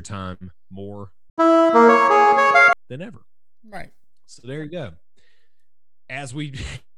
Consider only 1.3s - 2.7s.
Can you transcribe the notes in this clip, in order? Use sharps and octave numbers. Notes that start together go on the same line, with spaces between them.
E4
A#3
C#5
G#4
C#5
F5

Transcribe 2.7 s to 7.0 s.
than ever. Right. So there you go as we